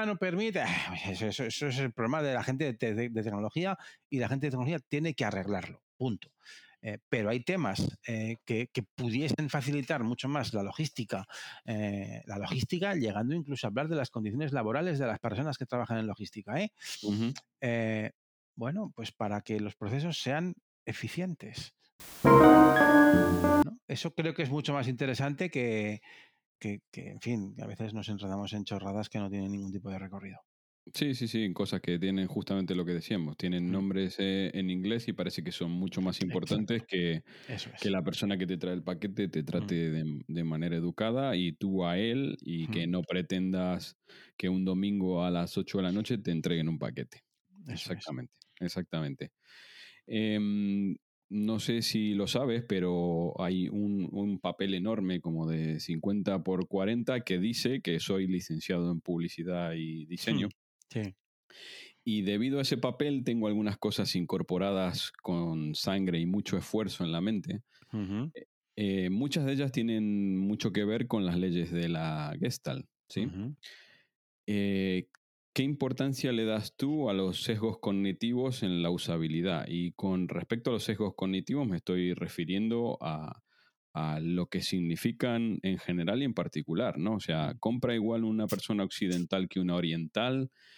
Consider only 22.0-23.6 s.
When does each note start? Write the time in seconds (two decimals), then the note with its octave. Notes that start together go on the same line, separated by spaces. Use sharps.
22.24 C#2 C4 E4 A#4 C6
22.40 D#4 F#5
22.76 D4 G#6
23.13 F2
23.44 D4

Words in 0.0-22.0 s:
no permite. Ah, eso, es el problema de la gente de, tecnología y la gente de tecnología tiene que arreglarlo, punto. Eh, pero hay temas eh, que, pudiesen facilitar mucho más la logística, eh, la logística, llegando incluso a hablar de las condiciones laborales de las personas que trabajan en logística. bueno, pues para que los procesos sean eficientes.